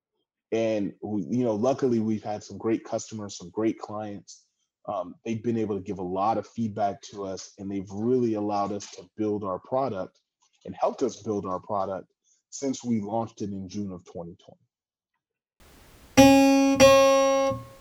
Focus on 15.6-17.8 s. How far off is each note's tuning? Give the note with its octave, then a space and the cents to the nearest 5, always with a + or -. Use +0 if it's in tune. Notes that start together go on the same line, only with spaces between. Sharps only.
C#4 -25
C#4 -35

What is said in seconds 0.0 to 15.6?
And you know, luckily we've had some great customers, some great clients. Um, they've been able to give a lot of feedback to us, and they've really allowed us to build our product and helped us build our product since we launched it in June of 2020.